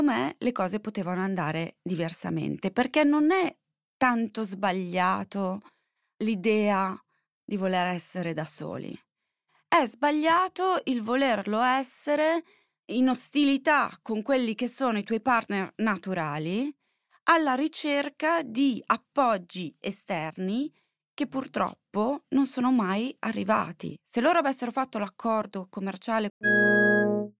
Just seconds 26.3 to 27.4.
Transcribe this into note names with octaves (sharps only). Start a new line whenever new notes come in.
A#2 G#3 G#6